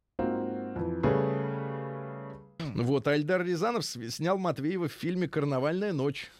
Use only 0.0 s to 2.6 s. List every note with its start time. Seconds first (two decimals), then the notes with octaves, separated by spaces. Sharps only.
0.19 G#2 A#3 C4 F4 F#4
0.76 F2 E3
1.03 C#3 G3 A3 C#4 G#4 B4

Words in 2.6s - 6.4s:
Вот, а Эльдар Рязанов с- снял Матвеева в фильме «Карнавальная ночь».